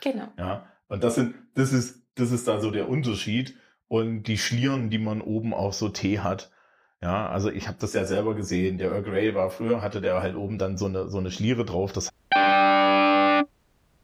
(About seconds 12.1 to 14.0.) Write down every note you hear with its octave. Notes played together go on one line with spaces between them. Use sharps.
D4 G5